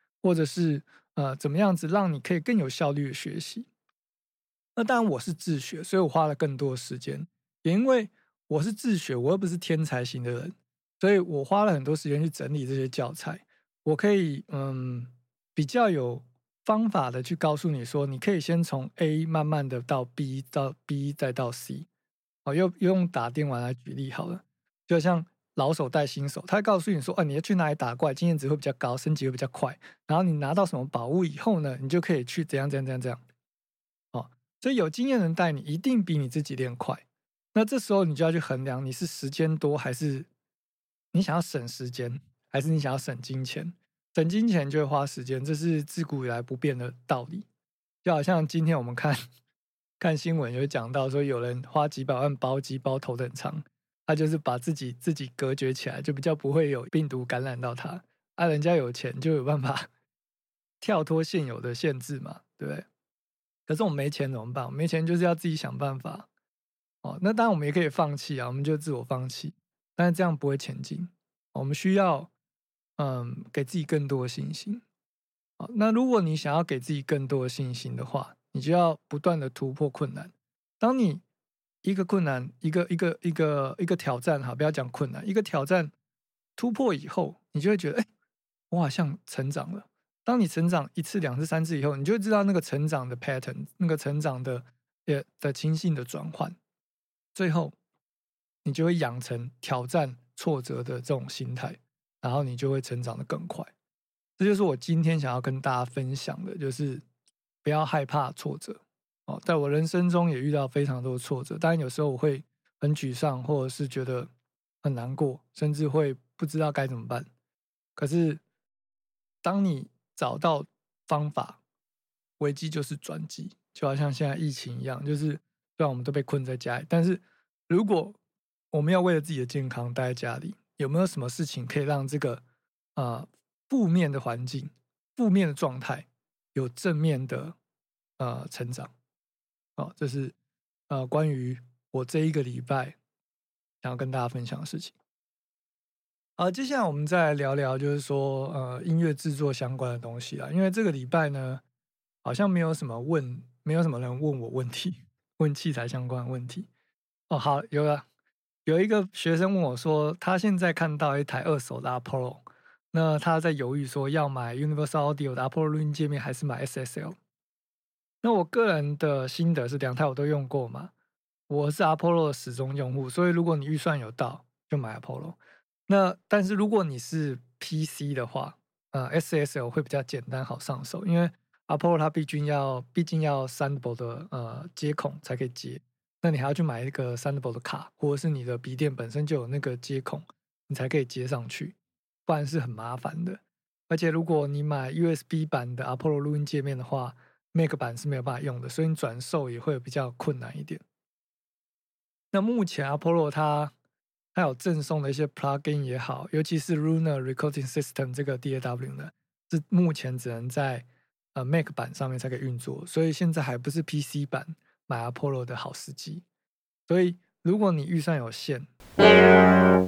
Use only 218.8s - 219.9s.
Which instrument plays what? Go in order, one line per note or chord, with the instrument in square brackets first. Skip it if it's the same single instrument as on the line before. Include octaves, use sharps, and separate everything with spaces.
[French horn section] F#2 [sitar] G3 G#3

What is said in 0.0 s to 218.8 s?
或者是呃怎么样子让你可以更有效率的学习。那当然我是自学，所以我花了更多时间，也因为我是自学，我又不是天才型的人。所以我花了很多时间去整理这些教材，我可以嗯比较有 方法的去告诉你说，你可以先从 A 慢慢的到 B，到 B 再到 C，哦，又用打电玩来举例好了，就像老手带新手，他告诉你说，哦，你要去哪里打怪，经验值会比较高，升级会比较快，然后你拿到什么宝物以后呢，你就可以去怎样怎样怎样怎样，哦，所以有经验人带你，一定比你自己练快。那这时候你就要去衡量，你是时间多还是。你想要省时间，还是你想要省金钱？省金钱就会花时间，这是自古以来不变的道理。就好像今天我们看看新闻，有讲到说，有人花几百万包机包头等舱，他就是把自己自己隔绝起来，就比较不会有病毒感染到他。啊，人家有钱就有办法跳脱现有的限制嘛，对不对？可是我们没钱怎么办？没钱就是要自己想办法。哦，那当然我们也可以放弃啊，我们就自我放弃。但是这样不会前进，我们需要，嗯，给自己更多的信心。好，那如果你想要给自己更多的信心的话，你就要不断的突破困难。当你一个困难、一个一个一个一个挑战，哈，不要讲困难，一个挑战突破以后，你就会觉得，哎，我好像成长了。当你成长一次、两次、三次以后，你就知道那个成长的 pattern，那个成长的 也的情性的转换，最后。你就会养成挑战挫折的这种心态，然后你就会成长的更快。这就是我今天想要跟大家分享的，就是不要害怕挫折哦。在我人生中也遇到非常多的挫折，当然有时候我会很沮丧，或者是觉得很难过，甚至会不知道该怎么办。可是，当你找到方法，危机就是转机，就好像现在疫情一样，就是虽然我们都被困在家里，但是如果我们要为了自己的健康待在家里，有没有什么事情可以让这个啊负面的环境、负面的状态有正面的呃成长？哦，这是呃关于我这一个礼拜想要跟大家分享的事情。好，接下来我们再来聊聊，就是说呃音乐制作相关的东西啦。因为这个礼拜呢，好像没有什么问，没有什么人问我问题，问器材相关的问题。哦，好，有了。有一个学生问我说：“他现在看到一台二手的 Apollo，那他在犹豫说要买 Universal Audio 的 Apollo 录音界面，还是买 SSL？” 那我个人的心得是，两台我都用过嘛。我是 Apollo 的始终用户，所以如果你预算有到，就买 Apollo。那但是如果你是 PC 的话，呃，SSL 会比较简单好上手，因为 Apollo 它毕竟要毕竟要三薄的呃接孔才可以接。那你还要去买一个 Thunderbolt 的卡，或者是你的笔电本身就有那个接孔，你才可以接上去，不然是很麻烦的。而且如果你买 USB 版的 Apollo 录音界面的话，Mac 版是没有办法用的，所以你转售也会比较困难一点。那目前 Apollo 它 它有赠送的一些 Plugin 也好，尤其是 Lunar Recording System 这个 DAW 呢，是目前只能在 呃 Mac 版上面才可以运作，所以现在还不是 PC 版。买 Apollo 的好时机，所以如果你预算有限，